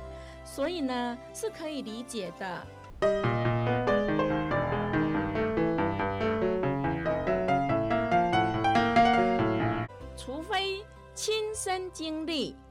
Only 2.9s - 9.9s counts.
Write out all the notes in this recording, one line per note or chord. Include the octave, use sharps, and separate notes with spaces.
G3 D#5
A#2
A#2
B3
G#3 D5
D#3
C5
D#2
E1 D5
G#3
D#3
G2
A3
E3
G2
G2
A3
F#3
C#3
E2
F1 D#5
F#3 E5
C#3 F5
A2 E5
A#3 E5
F3 F5
A2 F#5
A2
G5
A#3
A#3 F5
F#5
F#3 F5
A2
A#1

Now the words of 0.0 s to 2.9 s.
所以呢是可以理解的。